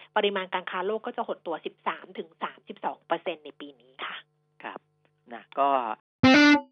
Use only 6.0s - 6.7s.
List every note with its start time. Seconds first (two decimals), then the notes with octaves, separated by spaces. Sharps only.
6.24 C4
6.34 D4